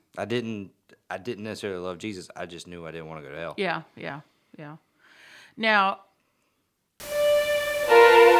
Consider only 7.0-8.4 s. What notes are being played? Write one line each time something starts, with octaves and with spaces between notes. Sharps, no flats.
D5
F4 A#4 B4 A5